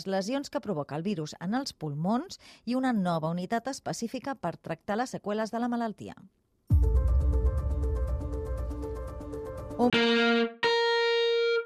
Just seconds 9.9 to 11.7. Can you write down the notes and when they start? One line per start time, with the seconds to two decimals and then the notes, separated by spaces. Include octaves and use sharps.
9.94 A#3
10.64 A#4